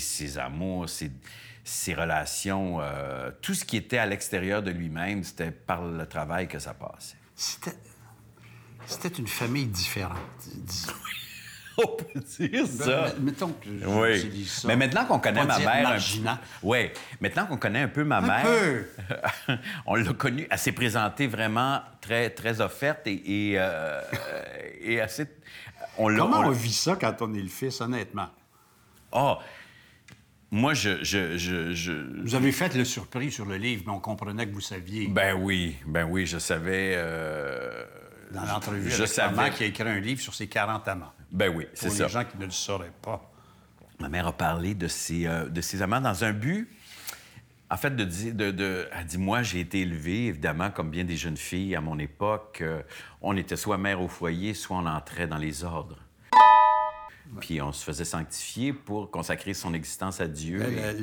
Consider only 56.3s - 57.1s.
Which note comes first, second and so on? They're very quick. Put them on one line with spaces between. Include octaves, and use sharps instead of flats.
B5 A5 D#5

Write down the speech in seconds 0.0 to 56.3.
ses amours, ses, ses relations, euh, tout ce qui était à l'extérieur de lui-même, c'était par le travail que ça passait. C'était, une famille différente. disons. On peut dire ça. Ben, mettons que Oui. j'utilise ça. Mais maintenant qu'on connaît On ma mère. marginal. Oui. Maintenant qu'on connaît un peu ma mère. peu. on l'a connue. Elle s'est présentée vraiment très, très offerte et, et, euh, et assez. On. Comment on- on vit ça quand on est le fils, honnêtement? Ah! Moi, je, je, je, je- Vous avez fait le surpris sur le livre, mais on comprenait que vous saviez. Ben oui, ben oui, je savais. euh, dans l'entrevue je avec savais. qui a écrit un livre sur ses 40 amants. Ben oui, c'est Pour ça. les gens qui ne le sauraient pas. Ma mère a parlé de ses, euh, de ses amants dans un but, en fait, de dire, de, de- elle dit, moi, j'ai été élevée, évidemment, comme bien des jeunes filles à mon époque, euh, on était soit mère au foyer, soit on entrait dans les ordres.